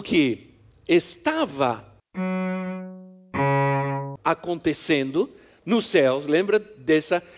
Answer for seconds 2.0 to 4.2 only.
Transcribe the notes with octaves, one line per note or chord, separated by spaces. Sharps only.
F#3
C#3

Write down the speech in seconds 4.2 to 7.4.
acontecendo nos céus, lembra dessa,